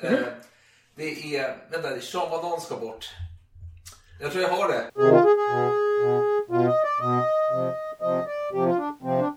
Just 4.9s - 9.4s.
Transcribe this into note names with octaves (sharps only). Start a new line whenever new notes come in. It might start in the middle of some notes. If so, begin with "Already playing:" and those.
C3 G#4
D#3
F4
G#4
G#4
B2
B2
B2 F4
D#5
D5
B2 D#5
C3 F3
C3 F3 D#5
D5
C3 F3 G4
F4
D4
C3 F3 C4
D4